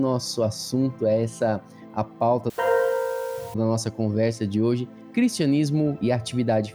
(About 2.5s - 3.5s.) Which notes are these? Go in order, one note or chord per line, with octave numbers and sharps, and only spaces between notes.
A#4 C5 F5 A#5 B5 G6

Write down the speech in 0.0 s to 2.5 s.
o nosso assunto, é essa a pauta